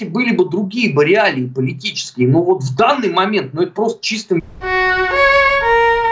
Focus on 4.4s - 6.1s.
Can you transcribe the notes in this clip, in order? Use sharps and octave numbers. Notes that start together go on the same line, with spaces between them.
F#4
C#5
A#4